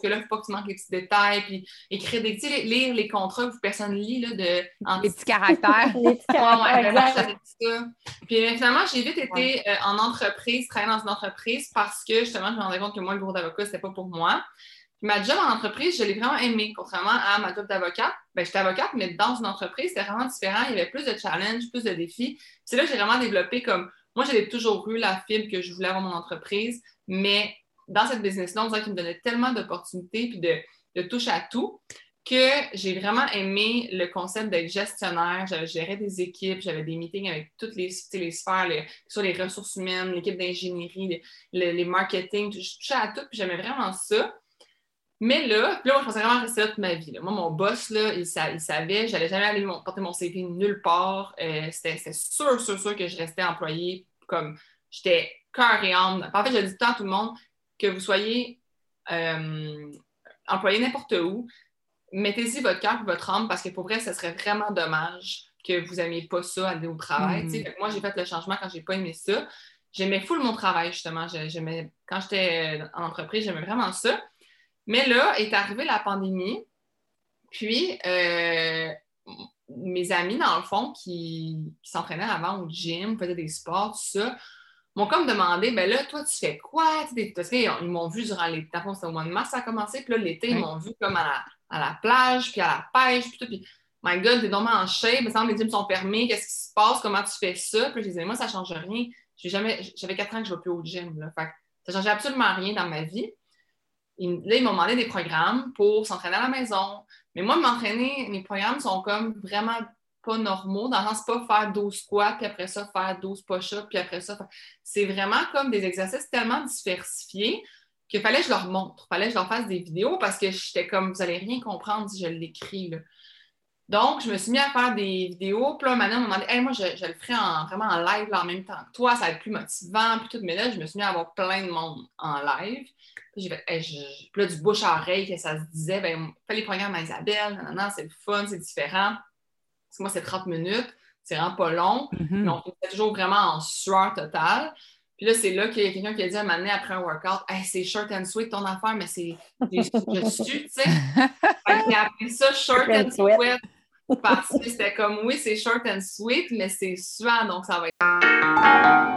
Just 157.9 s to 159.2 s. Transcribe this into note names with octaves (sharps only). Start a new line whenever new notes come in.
F3
A#3 D#4 F#4 A4
D#3
A5
F#3 A#3 D#4 G#5
G5
D#3 F#5